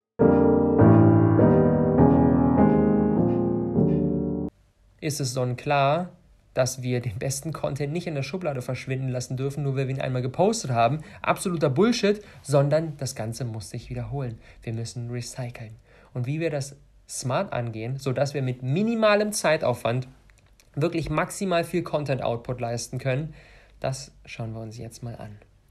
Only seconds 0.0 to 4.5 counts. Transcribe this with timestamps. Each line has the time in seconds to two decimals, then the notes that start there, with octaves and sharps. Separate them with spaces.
0.19 F2 D3 G3 A#3
0.79 A1 G2 E3
1.38 D#2 D#3 G3 B3 D#4
1.97 E1 E2 C#3
2.56 D#2 D#3 G#3 C4
3.16 A#2 F3 G#3 C4
3.75 D#2 D3 F#3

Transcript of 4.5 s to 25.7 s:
ist es sonnenklar, dass wir den besten Content nicht in der Schublade verschwinden lassen dürfen, nur weil wir ihn einmal gepostet haben. Absoluter Bullshit, sondern das Ganze muss sich wiederholen. Wir müssen recyceln. Und wie wir das smart angehen, sodass wir mit minimalem Zeitaufwand wirklich maximal viel Content-Output leisten können, das schauen wir uns jetzt mal an.